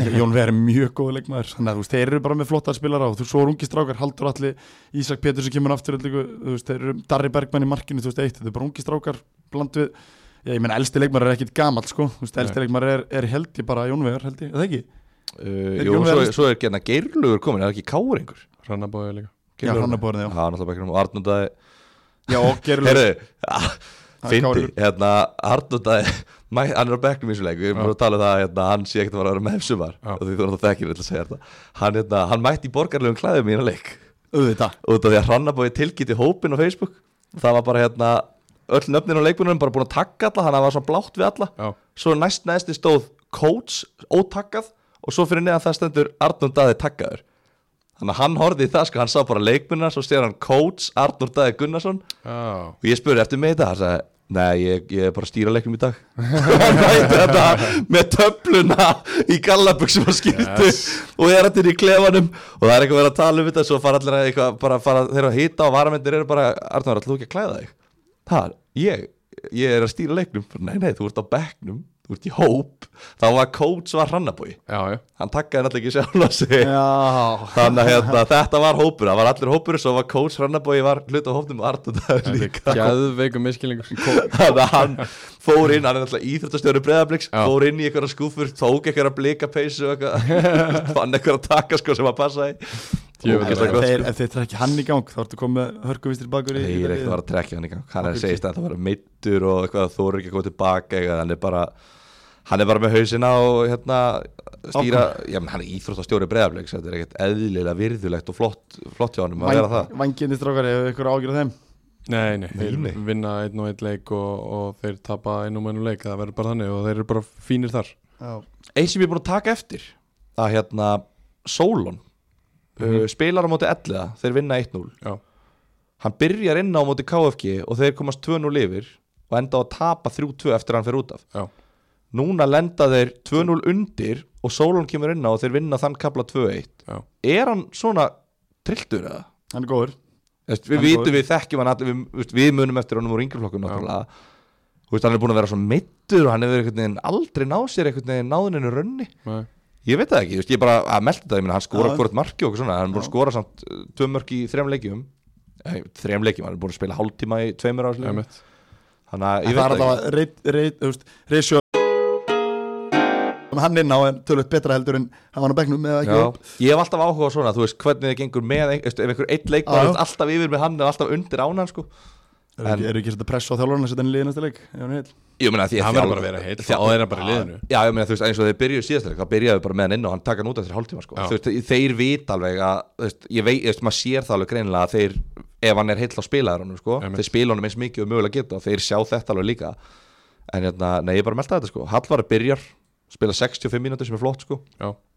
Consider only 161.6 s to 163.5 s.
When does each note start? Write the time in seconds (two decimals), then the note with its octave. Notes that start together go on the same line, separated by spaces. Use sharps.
161.74 G#3 G#4 B4
162.28 A#3 G#4
162.92 G#3 A#3 C4 D4 D#4 F#4